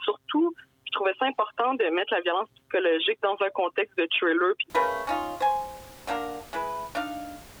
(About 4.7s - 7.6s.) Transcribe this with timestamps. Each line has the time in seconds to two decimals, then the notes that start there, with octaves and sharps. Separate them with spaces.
4.75 C#3 A3 A#4 B4
5.07 C#4 D#4 F4
5.40 C5 G#5
6.07 D3 A#3 D4 A#4
6.53 G#3 E4 B4
6.95 D4 D#4 F5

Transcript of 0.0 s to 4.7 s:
surtout, je trouvais ça important de mettre la violence psychologique dans un contexte de thriller puis